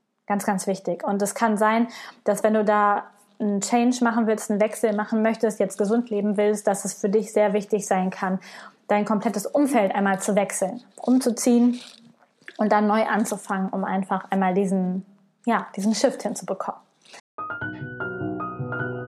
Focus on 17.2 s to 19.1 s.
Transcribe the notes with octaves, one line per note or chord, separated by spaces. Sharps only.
D#6
F6
B1 F#6
B2
F#3 F6
B1
F#3 D#6
B2
F6
B2 F#6